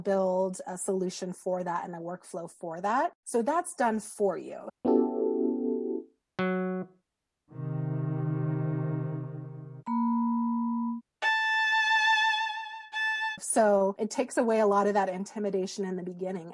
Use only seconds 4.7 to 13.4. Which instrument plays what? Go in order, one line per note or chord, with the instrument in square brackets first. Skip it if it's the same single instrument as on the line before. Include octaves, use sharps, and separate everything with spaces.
[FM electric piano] B3 C#4 E4 F#4 G4 A4
[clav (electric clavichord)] F#3
[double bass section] C3 D#3
[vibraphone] A#3 B5
[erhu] A5
A5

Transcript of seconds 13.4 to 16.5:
So it takes away a lot of that intimidation in the beginning.